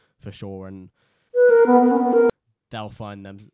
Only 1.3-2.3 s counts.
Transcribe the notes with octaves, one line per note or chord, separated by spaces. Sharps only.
B4
A#4
B3
B3
C#4
B3
A#4